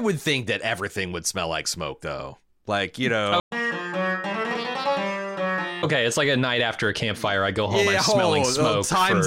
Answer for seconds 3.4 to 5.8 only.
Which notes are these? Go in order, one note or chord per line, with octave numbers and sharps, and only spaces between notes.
A#3
F3
F#3
G3
A3
A#3
B3
A#3
B3
C4
C#4
G3
F#3
F3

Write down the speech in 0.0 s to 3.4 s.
would think that everything would smell like smoke, though. Like you know,